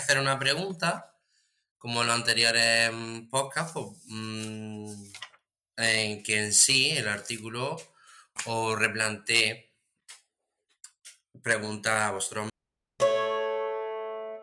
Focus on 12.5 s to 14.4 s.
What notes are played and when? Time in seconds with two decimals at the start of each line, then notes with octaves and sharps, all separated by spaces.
13.00 A3 C#5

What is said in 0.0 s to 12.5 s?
hacer una pregunta, como los anteriores podcasts, pues, mm, en que en sí el artículo os replantee preguntas a vosotros